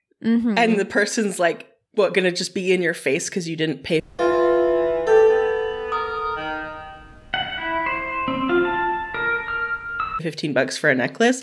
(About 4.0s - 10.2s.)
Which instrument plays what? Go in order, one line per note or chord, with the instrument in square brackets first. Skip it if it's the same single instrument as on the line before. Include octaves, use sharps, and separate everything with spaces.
[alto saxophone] E3 [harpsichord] F4 [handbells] B4
[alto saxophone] G4 [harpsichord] A4
[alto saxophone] B3
[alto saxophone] A#4 [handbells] D#6
[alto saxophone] D#3
[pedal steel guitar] F#5
E4
C5
C4
F4
A5
A#4
F6
E6